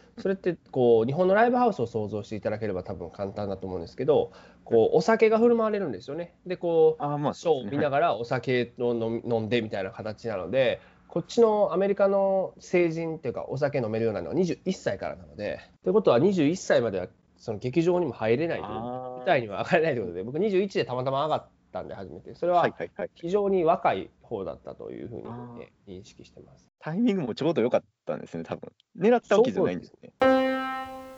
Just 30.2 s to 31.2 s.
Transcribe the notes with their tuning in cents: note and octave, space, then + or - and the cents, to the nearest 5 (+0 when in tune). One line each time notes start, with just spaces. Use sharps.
C4 +5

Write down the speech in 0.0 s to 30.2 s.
それってこう日本のライブハウスを想像していただければ多分簡単だと思うんですけどこうお酒が振る舞われるんですよね。でこうあ、まあ、ショーを見ながらお酒を飲んでみたいな形なので。こっちのアメリカの成人っていうかお酒飲めるようなのは21歳からなのでということは21歳までは その劇場にも入れないという舞台には上がれないということで僕21でたまたま上がっったんで初めて。それは非常に若い方だったというふうに、ね、認識してます。タイミングもちょうど良かったんですね多分。狙ったわけじゃないんですね。